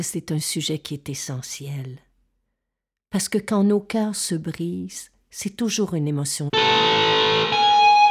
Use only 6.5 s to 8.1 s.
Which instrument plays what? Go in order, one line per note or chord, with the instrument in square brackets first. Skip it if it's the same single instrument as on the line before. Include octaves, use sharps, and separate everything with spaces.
[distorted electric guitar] A4 B4
G#5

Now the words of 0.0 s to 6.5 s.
c'est un sujet qui est essentiel. Parce que quand nos cœurs se brisent, c'est toujours une émotion